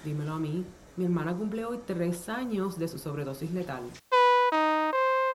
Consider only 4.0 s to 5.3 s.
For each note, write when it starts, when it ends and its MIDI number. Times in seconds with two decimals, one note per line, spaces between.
4.12 4.49 71
4.52 4.89 63
4.93 5.31 72